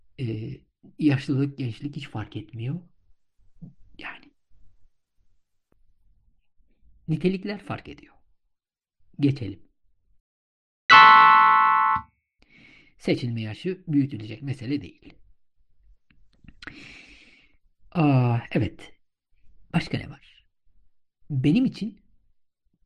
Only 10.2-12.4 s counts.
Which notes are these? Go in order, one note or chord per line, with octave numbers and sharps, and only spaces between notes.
A5 C6 C#6 E6 F#6 B6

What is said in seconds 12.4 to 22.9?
Seçilme yaşı büyütülecek mesele değil. Aa, evet. Başka ne var? Benim için